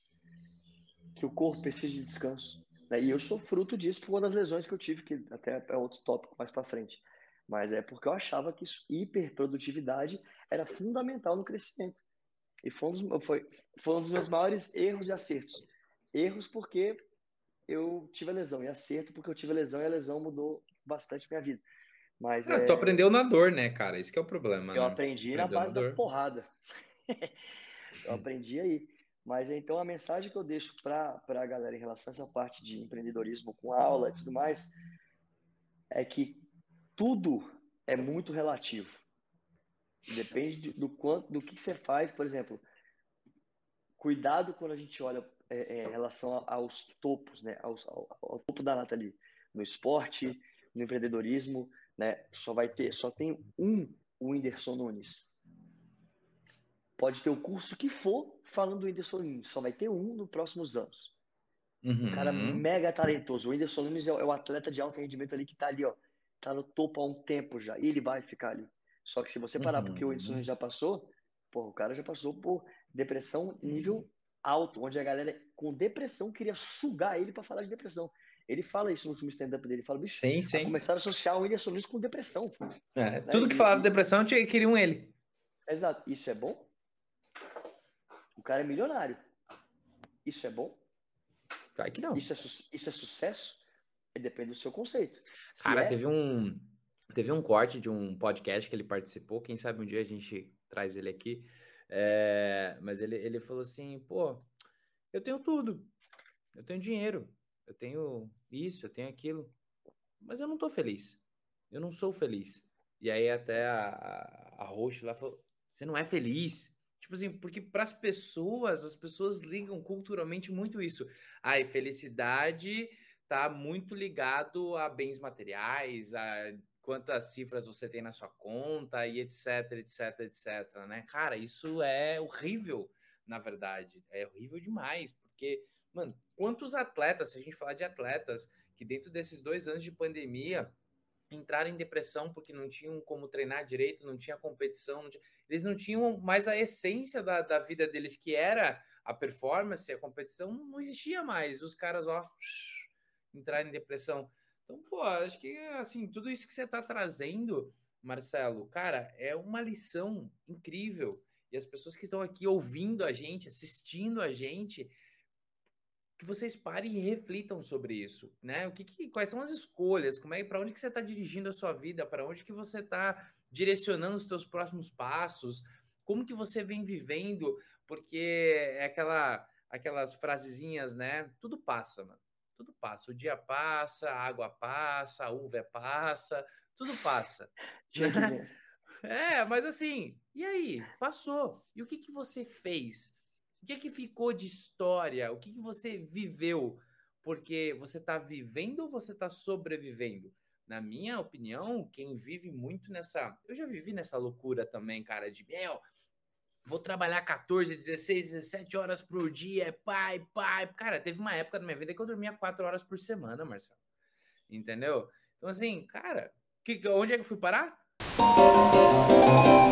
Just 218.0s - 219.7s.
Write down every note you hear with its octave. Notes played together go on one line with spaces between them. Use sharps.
G#2 A#5
G3 C#4 F4
G#2
G3 C#4 F4
C3
G3 C4 E4
G5
C3 G#5
G#5
G3 C4 E4 G5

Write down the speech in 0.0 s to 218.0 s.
que o corpo precisa de descanso. Né? E eu sou fruto disso por uma das lesões que eu tive, que até é outro tópico mais para frente. Mas é porque eu achava que isso, hiperprodutividade era fundamental no crescimento. E foi um, dos, foi, foi um dos meus maiores erros e acertos. Erros porque eu tive a lesão, e acerto porque eu tive a lesão e a lesão mudou bastante minha vida. Mas ah, é... Tu aprendeu na dor, né, cara? Isso que é o problema. Eu né? aprendi Aprendeu na base na da porrada. eu aprendi aí. Mas então a mensagem que eu deixo para a galera em relação a essa parte de empreendedorismo com aula e tudo mais é que tudo é muito relativo. Depende do quanto, do que você faz, por exemplo. Cuidado quando a gente olha é, é, em relação aos topos, né? Ao, ao, ao, topo da nata ali, no esporte, no empreendedorismo, né? Só vai ter, só tem um Whindersson Nunes. Pode ter o curso que for falando do Whindersson Nunes, só vai ter um nos próximos anos. Uhum. Um cara mega talentoso. O Whindersson Nunes é, é, o atleta de alto rendimento ali que tá ali, ó. Tá no topo há um tempo já. E ele vai ficar ali. Só que se você parar, uhum. porque o Whindersson Nunes já passou, pô, o cara já passou por depressão nível alto, onde a galera com depressão queria sugar ele para falar de depressão. Ele fala isso no último stand-up dele. Ele fala, bicho, sim, sim. começaram a associar o Whindersson Nunes com depressão. É, né? Tudo que falava de depressão, queriam ele. Exato. Isso é bom? O cara é milionário. Isso é bom? Claro que não. Isso é, isso é sucesso? Depende do seu conceito. Se cara, é... teve um teve um corte de um podcast que ele participou. Quem sabe um dia a gente traz ele aqui. É... mas ele, ele falou assim: pô, eu tenho tudo. Eu tenho dinheiro. Eu tenho isso, eu tenho aquilo. Mas eu não tô feliz. Eu não sou feliz. E aí até a, a, a lá falou: você não é feliz? Tipo assim, porque para as pessoas, as pessoas ligam culturalmente muito isso. Ai, felicidade tá muito ligado a bens materiais, a quantas cifras você tem na sua conta e etc, etc, etc, né? Cara, isso é horrível, na verdade. É horrível demais, porque, mano, quantos atletas, se a gente falar de atletas, que dentro desses dois anos de pandemia entraram em depressão porque não tinham como treinar direito, não tinha competição, não tinha... eles não tinham mais a essência da, da vida deles, que era a performance, a competição, não existia mais. Os caras, ó, entrarem em depressão. Então, pô, acho que, assim, tudo isso que você está trazendo, Marcelo, cara, é uma lição incrível. E as pessoas que estão aqui ouvindo a gente, assistindo a gente, que vocês parem e reflitam sobre isso, né? O que, que quais são as escolhas? Como é para onde que você está dirigindo a sua vida? Para onde que você está direcionando os seus próximos passos? Como que você vem vivendo? Porque é aquela aquelas frasezinhas, né? Tudo passa, mano. Tudo passa. O dia passa, a água passa, a uva passa, tudo passa. é, mas assim, e aí? Passou. E o que que você fez? O que, é que ficou de história? O que, que você viveu? Porque você está vivendo ou você está sobrevivendo? Na minha opinião, quem vive muito nessa. Eu já vivi nessa loucura também, cara, de meu, vou trabalhar 14, 16, 17 horas por dia, é pai, pai. Cara, teve uma época da minha vida que eu dormia 4 horas por semana, Marcelo. Entendeu? Então, assim, cara, que, onde é que eu fui parar?